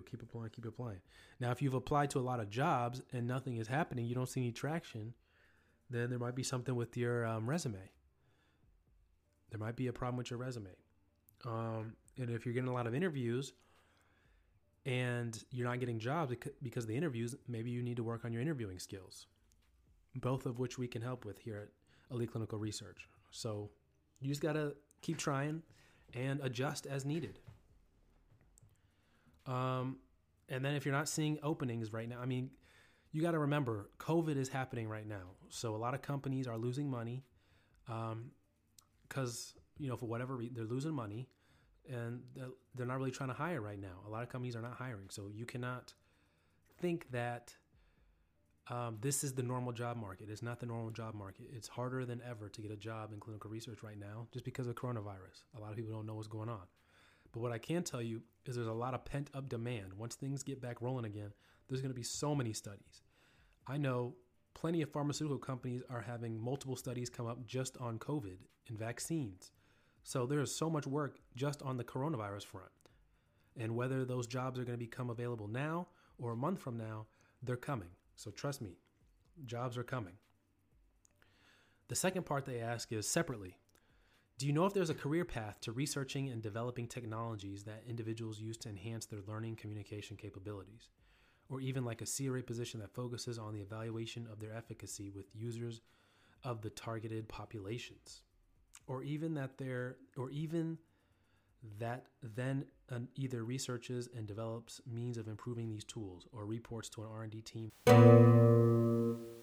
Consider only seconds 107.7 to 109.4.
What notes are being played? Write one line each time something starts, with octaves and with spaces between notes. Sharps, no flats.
A#2 B3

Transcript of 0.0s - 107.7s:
Keep applying, keep applying. Now, if you've applied to a lot of jobs and nothing is happening, you don't see any traction, then there might be something with your um, resume. There might be a problem with your resume. Um, and if you're getting a lot of interviews and you're not getting jobs because of the interviews, maybe you need to work on your interviewing skills both of which we can help with here at Elite Clinical Research. So you just got to keep trying and adjust as needed. Um, and then if you're not seeing openings right now, I mean, you got to remember COVID is happening right now. So a lot of companies are losing money because, um, you know, for whatever reason, they're losing money and they're not really trying to hire right now. A lot of companies are not hiring. So you cannot think that um, this is the normal job market. It's not the normal job market. It's harder than ever to get a job in clinical research right now just because of coronavirus. A lot of people don't know what's going on. But what I can tell you is there's a lot of pent up demand. Once things get back rolling again, there's going to be so many studies. I know plenty of pharmaceutical companies are having multiple studies come up just on COVID and vaccines. So there's so much work just on the coronavirus front. And whether those jobs are going to become available now or a month from now, they're coming. So trust me, jobs are coming. The second part they ask is separately Do you know if there's a career path to researching and developing technologies that individuals use to enhance their learning communication capabilities? Or even like a CRA position that focuses on the evaluation of their efficacy with users of the targeted populations? Or even that they're, or even that then either researches and develops means of improving these tools or reports to an R&D team